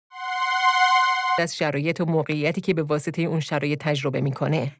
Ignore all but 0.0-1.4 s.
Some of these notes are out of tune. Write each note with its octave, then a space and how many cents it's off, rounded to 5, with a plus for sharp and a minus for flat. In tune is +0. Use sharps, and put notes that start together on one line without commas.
F#5 +0 C6 +0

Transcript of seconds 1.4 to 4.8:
از شرایط و موقعیتی که به واسطه اون شرایط تجربه می‌کنه.